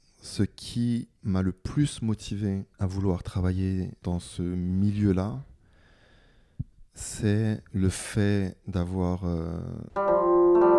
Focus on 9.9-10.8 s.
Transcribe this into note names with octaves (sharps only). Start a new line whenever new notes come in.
G3
F3
A3
G3